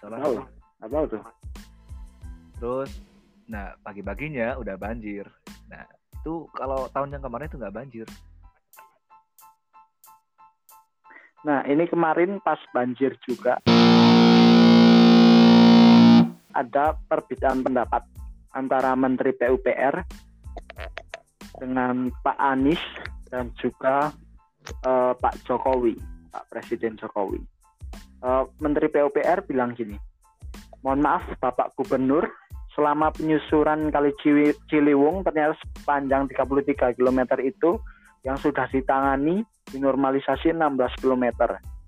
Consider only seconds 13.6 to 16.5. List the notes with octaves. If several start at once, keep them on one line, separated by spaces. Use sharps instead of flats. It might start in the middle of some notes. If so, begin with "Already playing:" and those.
F3 A#3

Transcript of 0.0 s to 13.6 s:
salah Tahu. Apa tuh? terus nah pagi-paginya udah banjir nah itu kalau tahun yang kemarin itu nggak banjir Nah, ini kemarin pas banjir juga